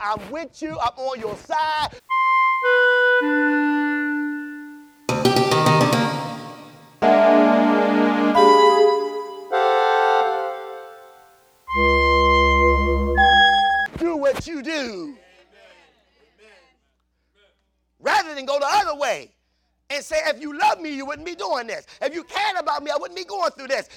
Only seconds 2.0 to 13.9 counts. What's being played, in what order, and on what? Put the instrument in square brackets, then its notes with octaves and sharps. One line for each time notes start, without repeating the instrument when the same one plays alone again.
[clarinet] C6
B4
D4
[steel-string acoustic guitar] D2
G4
G4
D#3
D#3
D3
A#3
[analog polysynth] G#3 A#3 D4 [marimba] E5 F#5
[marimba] G4 F5 [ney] G#4 [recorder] B5
[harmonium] G4 A4 C5 F5 F#5
[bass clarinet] C#2 [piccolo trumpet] C6
[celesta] G5 [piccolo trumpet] G#6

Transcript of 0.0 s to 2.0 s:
I'm with you. I'm on your side.